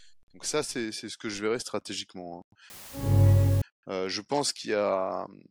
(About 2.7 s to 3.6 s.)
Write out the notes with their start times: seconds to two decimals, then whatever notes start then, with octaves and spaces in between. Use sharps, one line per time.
2.95 G1 C#3 C#4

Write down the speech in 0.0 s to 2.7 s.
Donc ça, c'est ce que je verrai stratégiquement.